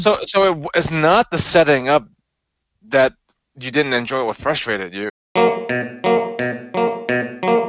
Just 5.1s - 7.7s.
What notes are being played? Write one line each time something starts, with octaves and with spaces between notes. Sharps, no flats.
F#3 A#3
B2
F#3 A#3
B2
F#3 A#3
B2
F#3 A#3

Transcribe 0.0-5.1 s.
So so it, it's not the setting up that you didn't enjoy what frustrated you.